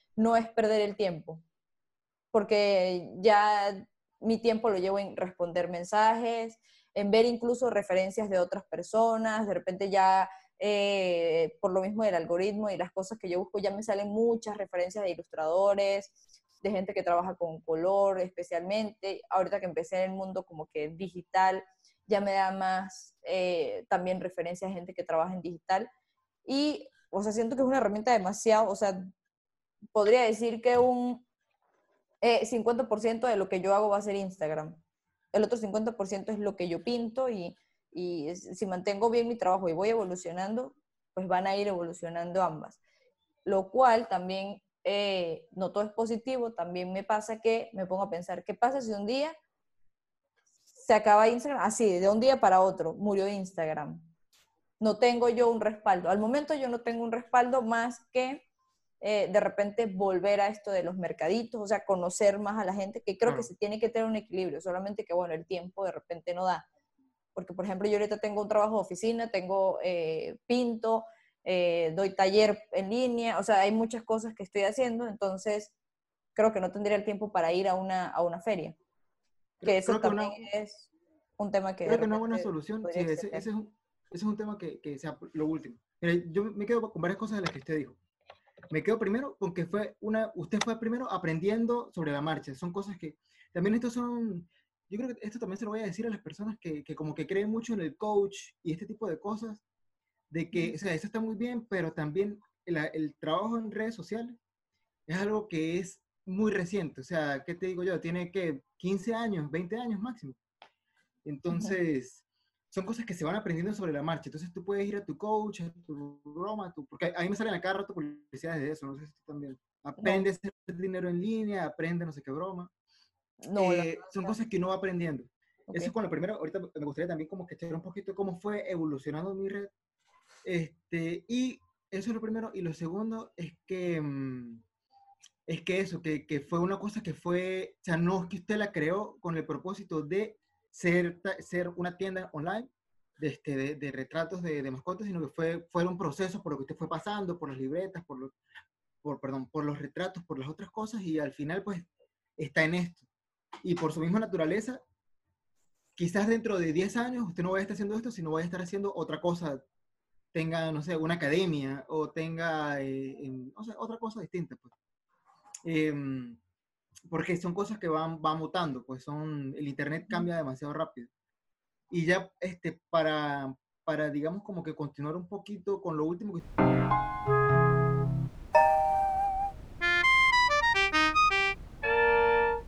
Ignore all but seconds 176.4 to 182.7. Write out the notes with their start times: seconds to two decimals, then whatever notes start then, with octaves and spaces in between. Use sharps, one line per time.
176.58 B1 C3 F5 C7
176.90 F#5 G#5 C6
177.26 C3 G#4
177.49 C3 E3
178.55 D#5 G5 A#5
179.82 F4
180.03 C6
180.32 B5
180.50 D5
180.62 A#5
180.75 G4
180.93 D#4
181.15 D#6
181.31 G4
181.84 A#3 A#4 D5 A5